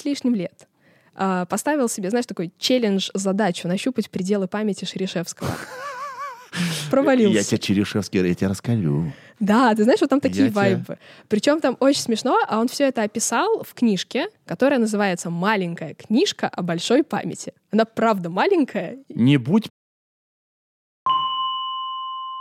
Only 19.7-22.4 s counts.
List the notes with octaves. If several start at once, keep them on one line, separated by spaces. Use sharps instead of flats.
C6 F#7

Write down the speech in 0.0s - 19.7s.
лишним лет. А, Поставил себе, знаешь, такой челлендж-задачу нащупать пределы памяти Шерешевского. Провалился. Я тебя, Черешевский, я тебя раскалю. Да, ты знаешь, вот там такие Я тебя- вайбы. Причем там очень смешно, а он все это описал в книжке, которая называется «Маленькая книжка о большой памяти». Она правда маленькая, Не будь